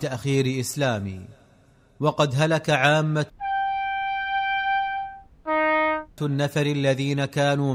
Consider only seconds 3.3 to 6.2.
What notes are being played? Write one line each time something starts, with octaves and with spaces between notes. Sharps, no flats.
G5
D#4